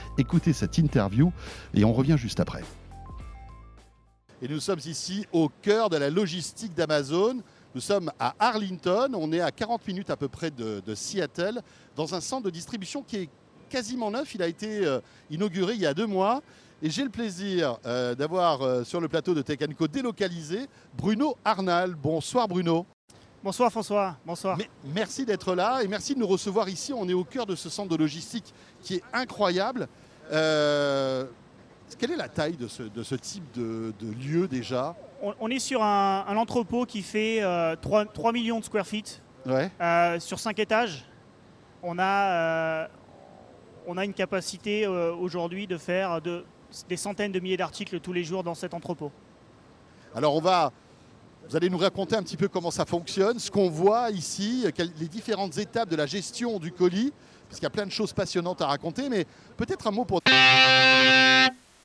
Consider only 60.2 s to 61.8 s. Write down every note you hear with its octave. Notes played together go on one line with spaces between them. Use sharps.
C4 G4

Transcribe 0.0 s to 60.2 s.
Écoutez cette interview et on revient juste après. Et nous sommes ici au cœur de la logistique d'Amazon. Nous sommes à Arlington, on est à 40 minutes à peu près de, Seattle, dans un centre de distribution qui est quasiment neuf. Il a été euh, inauguré il y a deux mois. Et j'ai le plaisir euh, d'avoir euh, sur le plateau de Tech Co délocalisé Bruno Arnal. Bonsoir Bruno. Bonsoir François, bonsoir. Mais merci d'être là et merci de nous recevoir ici. On est au cœur de ce centre de logistique qui est incroyable. Euh, quelle est la taille de ce, de ce type de, de lieu déjà? On, on est sur un, un entrepôt qui fait euh, 3, 3 millions de square feet Ouais. sur 5 étages. On a, on a une capacité aujourd'hui de faire de- des centaines de milliers d'articles tous les jours dans cet entrepôt. Alors on va, vous allez nous raconter un petit peu comment ça fonctionne, ce qu'on voit ici, les différentes étapes de la gestion du colis, parce qu'il y a plein de choses passionnantes à raconter, mais peut-être un mot pour